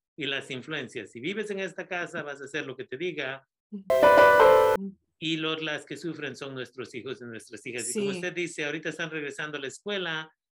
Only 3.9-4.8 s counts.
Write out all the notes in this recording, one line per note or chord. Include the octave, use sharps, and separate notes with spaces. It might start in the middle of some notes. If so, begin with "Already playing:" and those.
Already playing: C5 E5
B4 D5
B4 D5
A4 C5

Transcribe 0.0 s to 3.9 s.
y las influencias. Si vives en esta casa, vas a hacer lo que te diga.